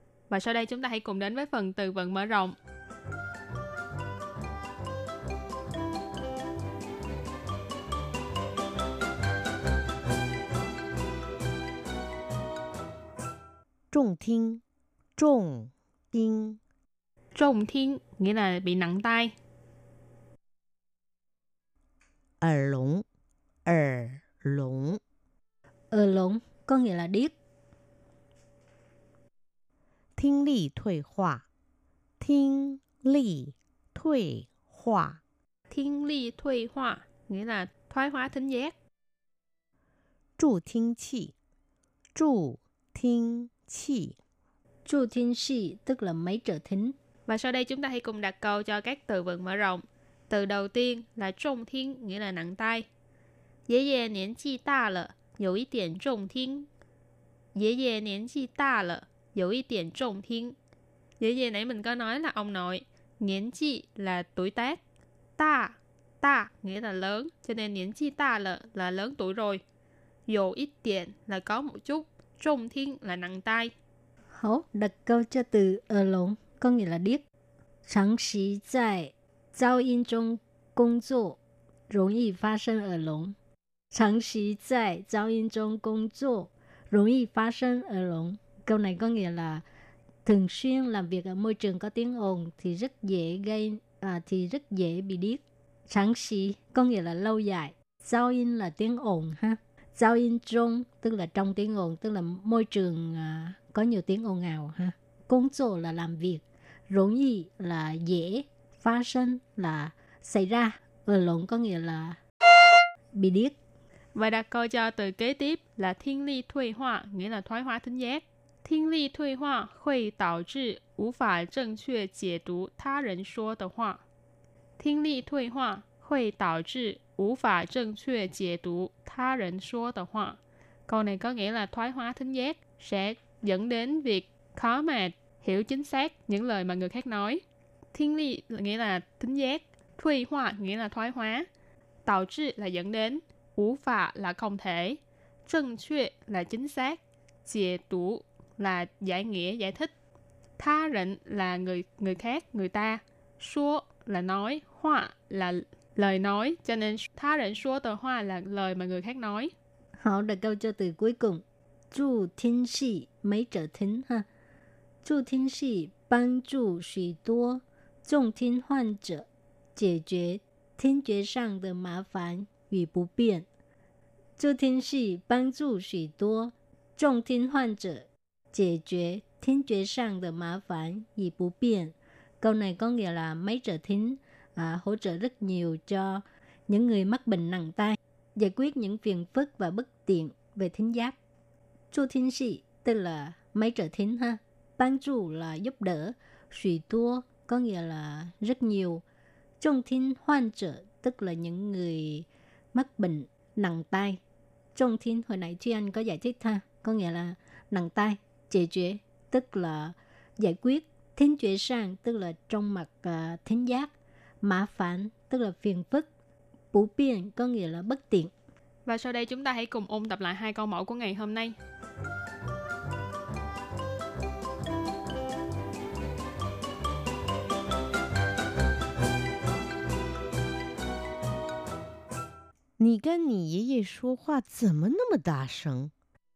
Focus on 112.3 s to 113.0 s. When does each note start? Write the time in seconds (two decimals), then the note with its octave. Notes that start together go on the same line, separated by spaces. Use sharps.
112.42 F5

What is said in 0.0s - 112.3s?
Và sau đây chúng ta hãy cùng đến với phần từ vựng mở rộng. 重听，重听，Trùng thiên nghĩa là bị nặng tai. 耳聋，耳聋，Ờ lộn có nghĩa là điếc. 听力退化，听力退化。Thiên ly thuy hoa nghĩa là thoái hóa thính giác. 助听器，助听 气. Chu thiên shi tức là mấy trợ thính. Và sau đây chúng ta hãy cùng đặt câu cho các từ vựng mở rộng. Từ đầu tiên là trọng thiên, nghĩa là nặng tay. Dễ dễ niên chi ta lợ, yếu ý tiền trọng thiên. Dễ dễ niên chi ta lợ, yếu ý tiền trọng thiên. Dễ dễ nãy mình có nói là ông nội. Niên chi là tuổi tác. Ta, ta nghĩa là lớn, cho nên niên chi ta lợ là lớn tuổi rồi. Yếu ít tiền là có một chút. Trọng thiên là nặng tai. Hổ đặt câu cho từ ở lồng, có nghĩa là điếc. Sáng xí tại giao yên trong công dụ, rộng y phát sinh ở lồng. Sáng xí tại giao yên trong công dụ, rộng y phát sinh ở lồng. Câu này có nghĩa là thường xuyên làm việc ở môi trường có tiếng ồn thì rất dễ gây à, thì rất dễ bị điếc. Sáng xí có nghĩa là lâu dài. Giao in là tiếng ồn ha giao in trung tức là trong tiếng ồn tức là môi trường à, có nhiều tiếng ồn ào ha công作là làm việc 容易là dễ phát sinh là xảy ra ở lộn có nghĩa là